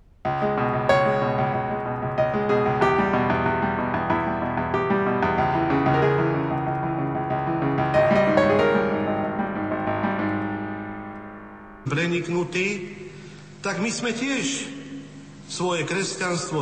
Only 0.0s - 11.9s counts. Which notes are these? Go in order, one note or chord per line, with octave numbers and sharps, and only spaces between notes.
C#2
G#3
B2
C#2
C#2 C#5
G#3
B2
C#2
C#2
G#3
B2
C#2
C#2 D#5
G#3
B2 G#4
C#2
E2 G4
G3
B2
E2
E2
G3
B2
E2
E2 E4
G3
B2
E2
E2 G4
G3
B2
E2
C#2
E3
C#3
C#2
A#4
C#2 G#4
E3
C#3
C#2
C#2
E3
C#3
C#2
C#2
E3
C#3
C#2
G#1 D#5
G3 D#5
G#2
C#5
G#1
G#4
G#1 A#4
G3
G#2
G#1
G#1
G3
G#2
G#1
G#1
G3
G#2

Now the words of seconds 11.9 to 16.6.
preniknutí, tak my sme tiež svoje kresťanstvo